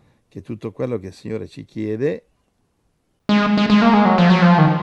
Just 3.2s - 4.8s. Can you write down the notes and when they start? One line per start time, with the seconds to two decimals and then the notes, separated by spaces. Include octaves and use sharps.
3.29 G#3
3.57 G#3
3.70 G#3
3.82 A#3
3.93 G#3
4.05 F#3
4.18 F3
4.30 F#3
4.42 F3
4.58 D#3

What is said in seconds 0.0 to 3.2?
Che tutto quello che il Signore ci chiede,